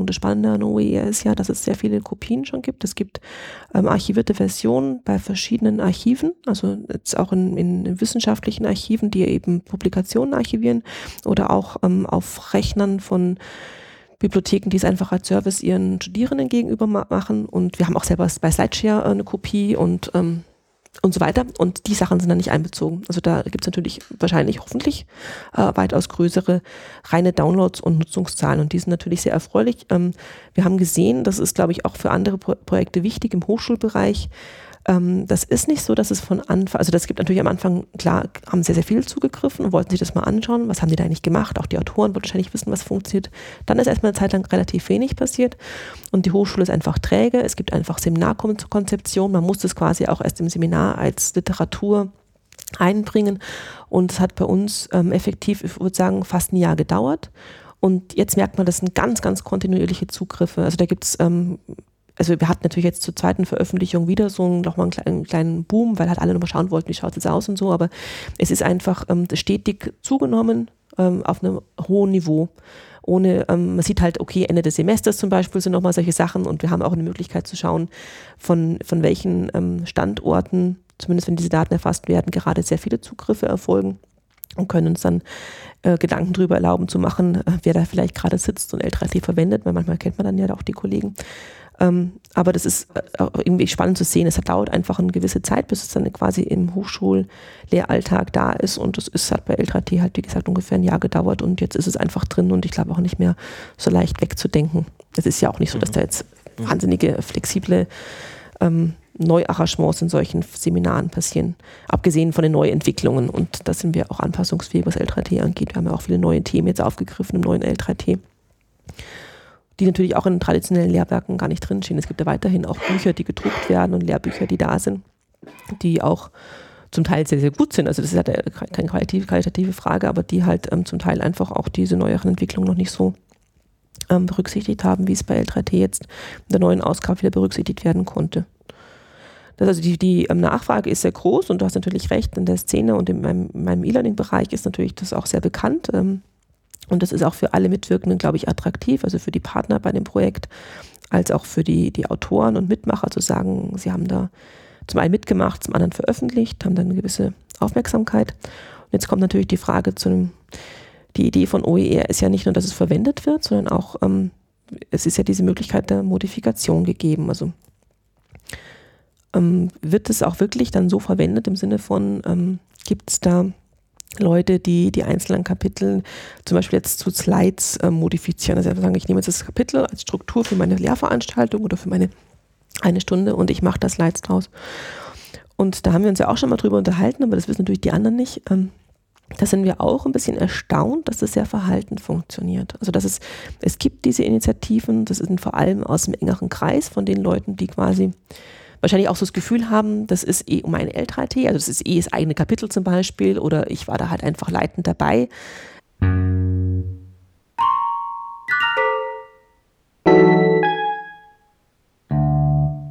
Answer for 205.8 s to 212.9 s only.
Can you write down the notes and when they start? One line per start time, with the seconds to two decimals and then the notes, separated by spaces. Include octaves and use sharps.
206.02 F#2
207.59 A#5 C6 C#6
208.48 D6 F#6 A6 B6
208.60 A#5 F6 A#6 F7
208.77 A4 C5 A#5 D6 B6
210.06 E3 F#3 D#4 F#4 A4 B6
210.63 G#5 G#6
212.11 D2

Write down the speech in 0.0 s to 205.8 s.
Und das Spannende an OER ist ja, dass es sehr viele Kopien schon gibt. Es gibt ähm, archivierte Versionen bei verschiedenen Archiven, also jetzt auch in, in wissenschaftlichen Archiven, die eben Publikationen archivieren oder auch ähm, auf Rechnern von Bibliotheken, die es einfach als Service ihren Studierenden gegenüber machen. Und wir haben auch selber bei Slideshare äh, eine Kopie und, ähm, und so weiter. Und die Sachen sind dann nicht einbezogen. Also da gibt es natürlich wahrscheinlich hoffentlich äh, weitaus größere reine Downloads und Nutzungszahlen. Und die sind natürlich sehr erfreulich. Ähm, wir haben gesehen, das ist, glaube ich, auch für andere Pro Projekte wichtig im Hochschulbereich, ähm, das ist nicht so, dass es von Anfang, also das gibt natürlich am Anfang, klar, haben sehr, sehr viel zugegriffen und wollten sich das mal anschauen, was haben die da eigentlich gemacht, auch die Autoren wollten wahrscheinlich wissen, was funktioniert. Dann ist erstmal eine Zeit lang relativ wenig passiert und die Hochschule ist einfach träge, es gibt einfach Seminarkonzeption, man muss das quasi auch erst im Seminar als Literatur einbringen und es hat bei uns ähm, effektiv, ich würde sagen, fast ein Jahr gedauert. Und jetzt merkt man, das sind ganz, ganz kontinuierliche Zugriffe. Also da gibt es ähm, also wir hatten natürlich jetzt zur zweiten Veröffentlichung wieder so nochmal einen kleinen, Boom, weil halt alle nochmal schauen wollten, wie schaut es aus und so, aber es ist einfach ähm, stetig zugenommen ähm, auf einem hohen Niveau. Ohne, ähm, man sieht halt, okay, Ende des Semesters zum Beispiel sind nochmal solche Sachen und wir haben auch eine Möglichkeit zu schauen, von, von welchen ähm, Standorten, zumindest wenn diese Daten erfasst werden, gerade sehr viele Zugriffe erfolgen und können uns dann äh, Gedanken darüber erlauben zu machen, äh, wer da vielleicht gerade sitzt und L3T verwendet, weil manchmal kennt man dann ja auch die Kollegen. Ähm, aber das ist äh, irgendwie spannend zu sehen. Es dauert einfach eine gewisse Zeit, bis es dann quasi im Hochschullehralltag da ist. Und das ist hat bei L3T halt, wie gesagt, ungefähr ein Jahr gedauert und jetzt ist es einfach drin und ich glaube auch nicht mehr so leicht wegzudenken. Es ist ja auch nicht so, dass da jetzt mhm. wahnsinnige, flexible ähm, Neuarrangements in solchen Seminaren passieren. Abgesehen von den Neuentwicklungen. Und da sind wir auch anpassungsfähig, was L3T angeht. Wir haben ja auch viele neue Themen jetzt aufgegriffen im neuen L3T die natürlich auch in traditionellen Lehrwerken gar nicht drinstehen. Es gibt ja weiterhin auch Bücher, die gedruckt werden und Lehrbücher, die da sind, die auch zum Teil sehr, sehr gut sind. Also das ist ja keine qualitative, qualitative Frage, aber die halt ähm, zum Teil einfach auch diese neueren Entwicklungen noch nicht so ähm, berücksichtigt haben, wie es bei L3T jetzt in der neuen Ausgabe wieder berücksichtigt werden konnte. Das also die, die ähm, Nachfrage ist sehr groß und du hast natürlich recht, in der Szene und in meinem, meinem E-Learning-Bereich ist natürlich das auch sehr bekannt. Ähm, und das ist auch für alle Mitwirkenden, glaube ich, attraktiv, also für die Partner bei dem Projekt, als auch für die, die Autoren und Mitmacher zu sagen, sie haben da zum einen mitgemacht, zum anderen veröffentlicht, haben dann eine gewisse Aufmerksamkeit. Und jetzt kommt natürlich die Frage zu einem, die Idee von OER ist ja nicht nur, dass es verwendet wird, sondern auch, ähm, es ist ja diese Möglichkeit der Modifikation gegeben. Also ähm, wird es auch wirklich dann so verwendet im Sinne von, ähm, gibt es da Leute, die die einzelnen Kapitel zum Beispiel jetzt zu Slides äh, modifizieren. Also sagen, ich nehme jetzt das Kapitel als Struktur für meine Lehrveranstaltung oder für meine eine Stunde und ich mache da Slides draus. Und da haben wir uns ja auch schon mal drüber unterhalten, aber das wissen natürlich die anderen nicht. Ähm, da sind wir auch ein bisschen erstaunt, dass das sehr verhalten funktioniert. Also dass es, es gibt diese Initiativen, das sind vor allem aus dem engeren Kreis von den Leuten, die quasi wahrscheinlich auch so das Gefühl haben, das ist eh um ein L3T, also das ist eh das eigene Kapitel zum Beispiel oder ich war da halt einfach leitend dabei.